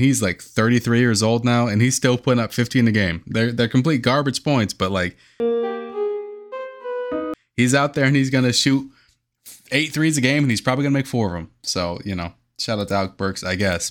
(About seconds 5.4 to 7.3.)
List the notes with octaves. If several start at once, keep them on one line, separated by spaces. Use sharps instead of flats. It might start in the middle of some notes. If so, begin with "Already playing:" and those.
Already playing: A#3
G4
G#4
C5
B4
D#4